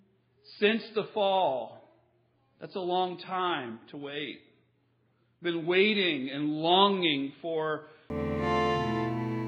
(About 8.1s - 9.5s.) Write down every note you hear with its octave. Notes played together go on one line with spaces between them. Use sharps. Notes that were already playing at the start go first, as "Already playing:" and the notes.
Already playing: E2 D3 A3 C4
F4 A4
B2 A3 E4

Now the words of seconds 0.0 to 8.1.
Since the fall, that's a long time to wait. Been waiting and longing for